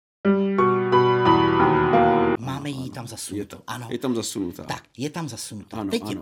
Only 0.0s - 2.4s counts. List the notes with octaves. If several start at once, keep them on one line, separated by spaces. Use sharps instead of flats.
G3
B2 C#6
B2 B5
E2 B5
D#2
A#3